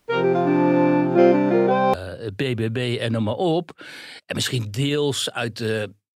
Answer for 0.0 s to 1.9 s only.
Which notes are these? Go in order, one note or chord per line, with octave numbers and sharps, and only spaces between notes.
C3 F3 A#4
G4
F4
D4 G4
C3 G3 C4 F4
D4 G4
F4 A#4
G4 C5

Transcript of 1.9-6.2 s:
BBB eh, en noem maar op. En misschien deels uit de